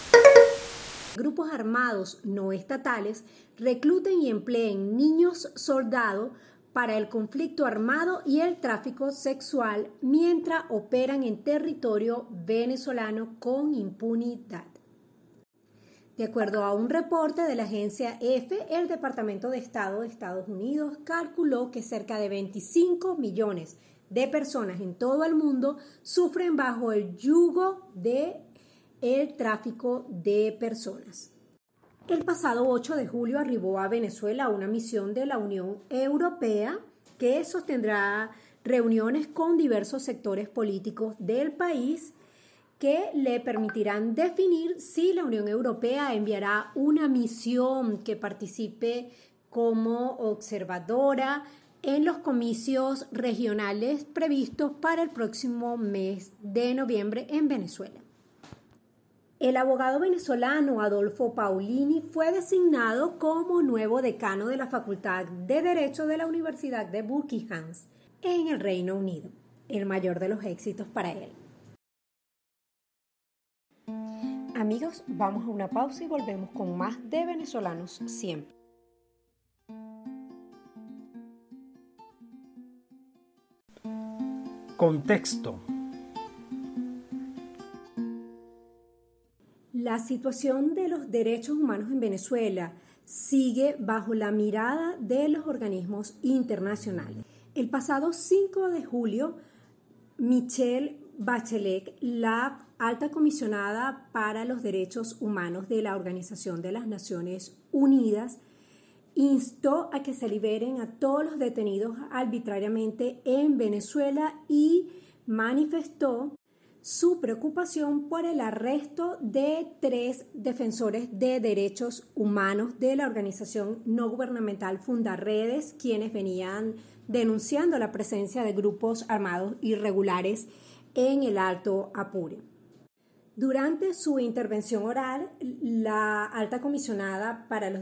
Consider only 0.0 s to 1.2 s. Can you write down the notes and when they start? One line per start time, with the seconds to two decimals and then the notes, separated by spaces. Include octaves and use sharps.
0.14 A#4
0.25 C#5
0.36 A#4